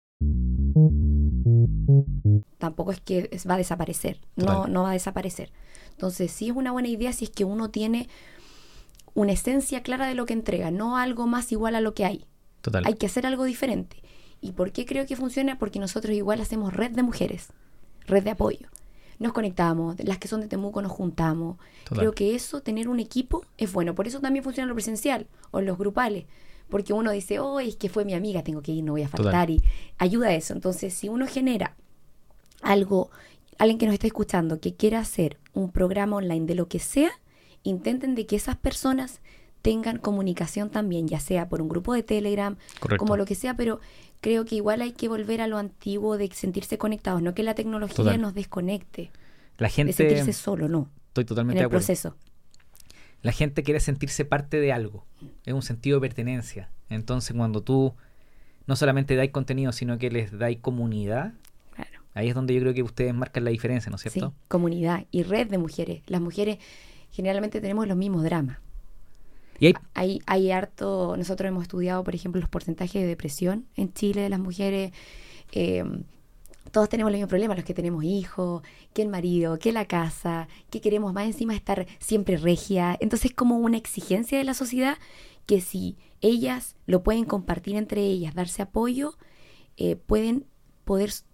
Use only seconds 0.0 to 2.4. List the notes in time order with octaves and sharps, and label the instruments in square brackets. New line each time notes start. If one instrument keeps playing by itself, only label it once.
[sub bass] D2
B1
C#2
D#3
D2
D2
B1
A#2
G#1
C#3
F#1
G#2